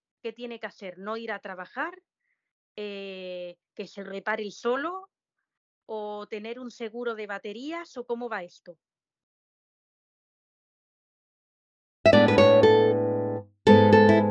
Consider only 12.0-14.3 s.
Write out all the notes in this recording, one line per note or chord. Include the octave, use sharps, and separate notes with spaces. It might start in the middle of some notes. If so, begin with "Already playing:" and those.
E5
A2 G#3 B3 D4 D5
B4
C#5
A4
G#2 G#3 B3 A4
A4
E4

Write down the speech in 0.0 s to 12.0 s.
¿qué tiene que hacer? ¿No ir a trabajar? Eh, ¿Que se repare el solo? o tener un seguro de baterías o cómo va esto?